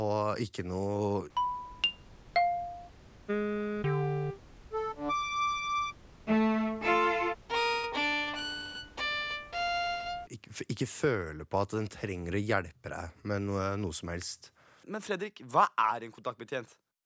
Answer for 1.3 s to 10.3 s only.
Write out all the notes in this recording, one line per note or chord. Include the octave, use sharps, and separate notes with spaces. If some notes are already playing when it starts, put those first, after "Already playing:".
B5
F7
F5
G#3
D3 G4
A4
D3
D6
A3
F4 A4
A#4 D#6
D4 D5
F#6
D5
F5